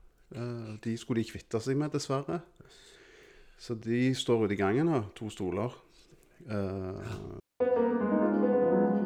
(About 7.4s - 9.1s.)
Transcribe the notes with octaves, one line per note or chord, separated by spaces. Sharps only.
B3
A#3
A#3
G#3
D#4
F4
C#4
B3
G#3
F3
F#3
G#3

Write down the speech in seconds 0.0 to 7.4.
Eh, de skulle de kvitte seg med, dessverre. Så de står ute i gangen her, to stoler. Eh,